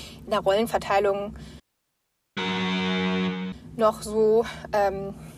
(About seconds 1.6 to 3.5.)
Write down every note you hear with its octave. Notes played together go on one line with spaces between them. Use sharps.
F#3 A#4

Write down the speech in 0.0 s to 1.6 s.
in der Rollenverteilung